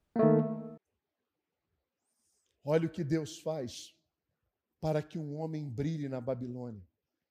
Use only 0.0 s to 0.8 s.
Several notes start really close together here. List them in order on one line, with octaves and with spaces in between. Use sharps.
A#3 A3 D#3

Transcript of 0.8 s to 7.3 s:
Olha o que Deus faz para que um homem brilhe na Babilônia.